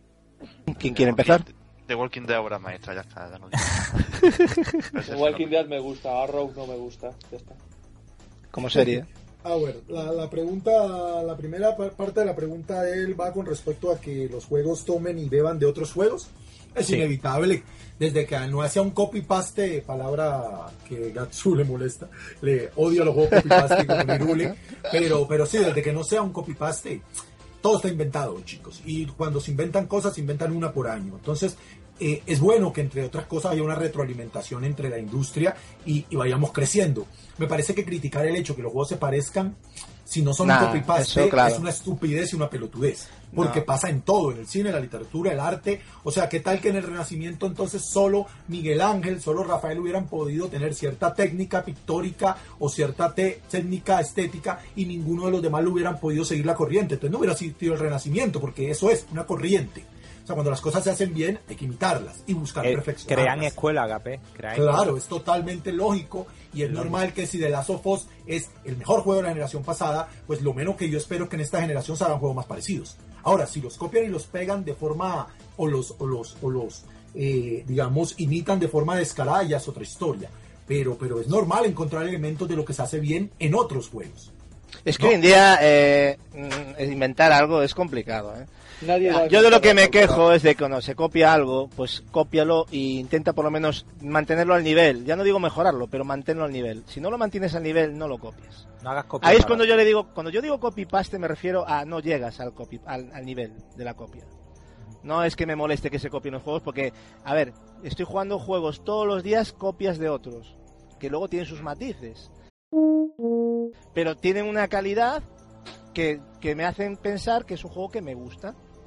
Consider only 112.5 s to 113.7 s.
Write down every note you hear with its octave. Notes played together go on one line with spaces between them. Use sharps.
D#4
A#3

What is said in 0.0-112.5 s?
¿Quién quiere empezar? The Walking Dead obra maestra, ya está. Ya digo. The Walking Dead me gusta, Arrow no me gusta. Ya está. Como serie. Ah, bueno, la, la pregunta, la primera par- parte de la pregunta de él va con respecto a que los juegos tomen y beban de otros juegos. Es Sí. inevitable. Desde que no hacía un copy-paste, palabra que Gatsu le molesta, le odio a los juegos copy-paste como Nirule, pero, pero sí, desde que no sea un copy-paste, todo está inventado, chicos. Y cuando se inventan cosas, se inventan una por año. Entonces, eh, es bueno que entre otras cosas haya una retroalimentación entre la industria y, y vayamos creciendo. Me parece que criticar el hecho que los juegos se parezcan, si no son Nah, un copy-paste, eso, claro. es una estupidez y una pelotudez. Porque No. pasa en todo, en el cine, la literatura, el arte. O sea, ¿qué tal que en el Renacimiento entonces solo Miguel Ángel, solo Rafael hubieran podido tener cierta técnica pictórica o cierta técnica estética y ninguno de los demás lo hubieran podido seguir la corriente? Entonces no hubiera existido el Renacimiento, porque eso es una corriente. O sea, cuando las cosas se hacen bien, hay que imitarlas y buscar Eh, perfeccionarlas. crean escuela, Agape. crean Claro, escuela. es totalmente lógico y es normal que si The Last of Us es el mejor juego de la generación pasada, pues lo menos que yo espero es que en esta generación se hagan juegos más parecidos. Ahora, si los copian y los pegan de forma, o los, o los, o los eh, digamos, imitan de forma descarada, ya es otra historia. Pero, pero es normal encontrar elementos de lo que se hace bien en otros juegos. Es que No. hoy en día eh, mm, inventar algo es complicado. ¿eh? Nadie Yo de lo que me quejo es de que cuando se copia algo, pues cópialo e intenta por lo menos mantenerlo al nivel. Ya no digo mejorarlo, pero mantenerlo al nivel. Si no lo mantienes al nivel, no lo copies. No hagas copia. Ahí es cuando yo le digo, cuando yo digo copy paste me refiero a no llegas al copy, al, al nivel de la copia. No es que me moleste que se copien los juegos porque, a ver, estoy jugando juegos todos los días copias de otros, que luego tienen sus matices,